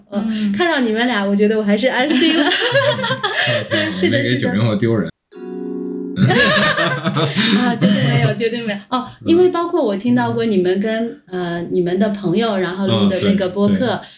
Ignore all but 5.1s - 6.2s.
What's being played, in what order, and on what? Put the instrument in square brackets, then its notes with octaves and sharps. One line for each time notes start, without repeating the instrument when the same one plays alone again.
[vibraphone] F#3 B3 C#4 F4 F#4 G#4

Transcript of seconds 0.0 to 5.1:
嗯，嗯看到你们俩，我觉得我还是安心了。是的是的没给九零后丢人。